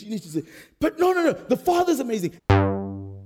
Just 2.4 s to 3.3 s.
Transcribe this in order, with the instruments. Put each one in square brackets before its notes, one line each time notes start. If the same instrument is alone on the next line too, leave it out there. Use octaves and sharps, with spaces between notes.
[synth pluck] G2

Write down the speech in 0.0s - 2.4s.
You need to say, but no, no, no. The Father's amazing.